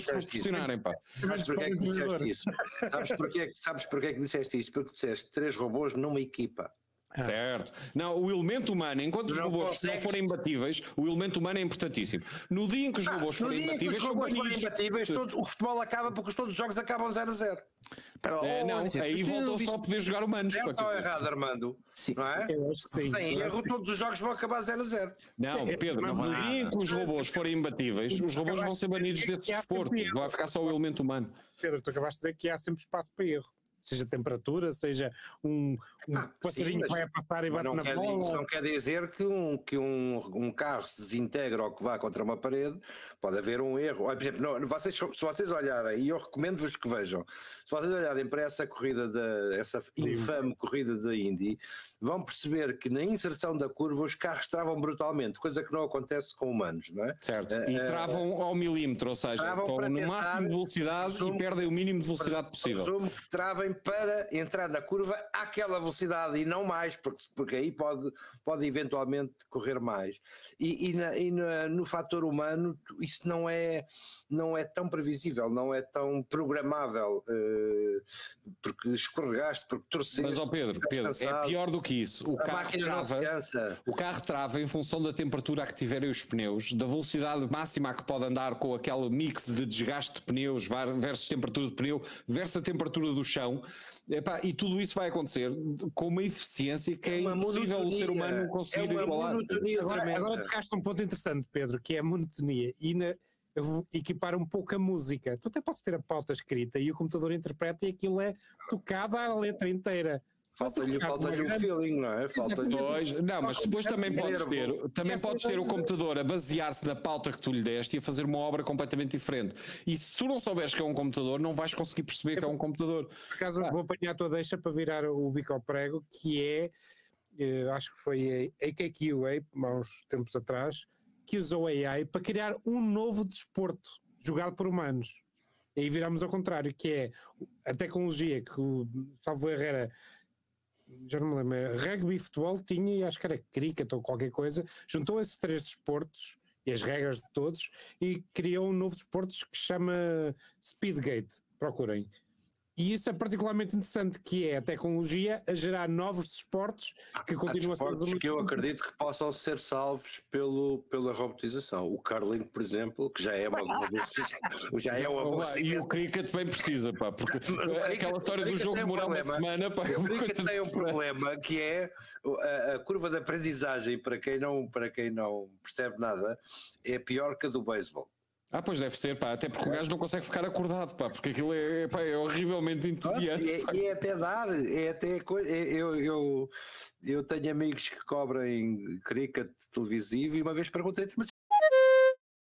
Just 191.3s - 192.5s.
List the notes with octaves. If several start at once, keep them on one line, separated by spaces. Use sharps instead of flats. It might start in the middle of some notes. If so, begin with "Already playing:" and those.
G#5
D#5
C5